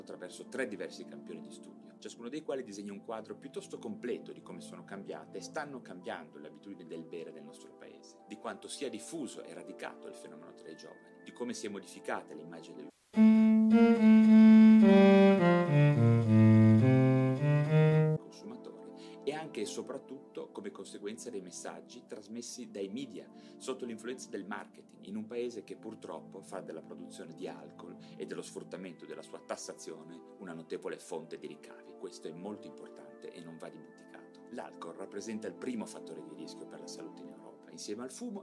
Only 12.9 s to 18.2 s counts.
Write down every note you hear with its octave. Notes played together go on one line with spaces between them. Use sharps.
A3
A#3
A3
A3
G3
F3
D3
A#2
A2
C3
D3
D#3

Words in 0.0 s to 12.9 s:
attraverso tre diversi campioni di studio, ciascuno dei quali disegna un quadro piuttosto completo di come sono cambiate e stanno cambiando le abitudini del bere del nostro paese, di quanto sia diffuso e radicato il fenomeno tra i giovani, di come sia modificata l'immagine del